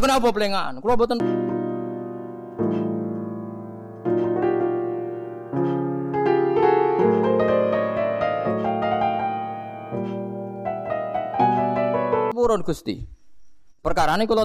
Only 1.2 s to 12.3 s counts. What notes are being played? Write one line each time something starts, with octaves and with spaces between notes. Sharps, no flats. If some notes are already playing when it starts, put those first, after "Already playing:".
Already playing: B2 G3 D#4 F4
D#4 F4
A2 E3 G3 D#4 F4
A#2 F#3 D#4 F4
D#4 F4
F#4
F4 G4
F4 G4
C#3 F3
G#4
F4 G4
A4
F#4 G#4
A2 F#3 G#4 A#4
A#4 C5
D#5
C5 D5
C#5 D#5
D5 E5
D#5 F5
A2 F#3 C#5 D#5
F5 G5
D#5 F5
F#5
F5 G5
F5 G5
A#2 G3
E5 F#5
E5
D#5 F5
E5 F#5
G5
B2 G3 F#5 G#5
D5 E5
D5 E5
B4 C#5
A4 B4